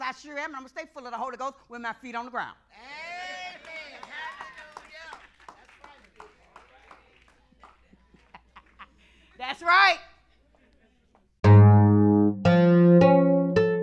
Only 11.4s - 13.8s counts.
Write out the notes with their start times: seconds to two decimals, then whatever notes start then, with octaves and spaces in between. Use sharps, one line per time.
11.44 G#2
12.45 F3
13.01 C#4
13.56 A4